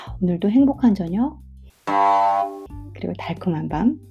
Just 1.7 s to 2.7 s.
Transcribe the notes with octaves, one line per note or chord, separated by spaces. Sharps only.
G2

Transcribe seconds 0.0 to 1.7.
오늘도 행복한 저녁